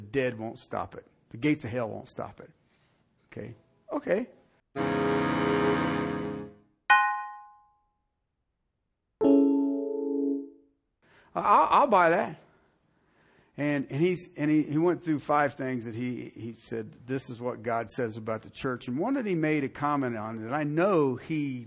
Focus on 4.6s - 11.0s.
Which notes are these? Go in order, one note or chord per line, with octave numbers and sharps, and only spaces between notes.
E2 G#2 C#3
G#5 C6 F#6 A#6
C#4 E4 G#4 A4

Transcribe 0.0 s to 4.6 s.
dead won't stop it. The gates of hell won't stop it. Okay. Okay.